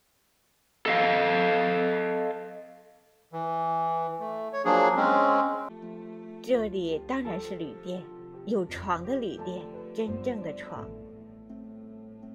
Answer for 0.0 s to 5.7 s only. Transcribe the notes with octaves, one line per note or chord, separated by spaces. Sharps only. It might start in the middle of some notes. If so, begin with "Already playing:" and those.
A4 D#5 F5
E3
A3
C#5
F3 F#3 A#3 D4 G#4
G#3 C4 C#4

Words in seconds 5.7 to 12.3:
这里当然是旅店，有床的旅店，真正的床。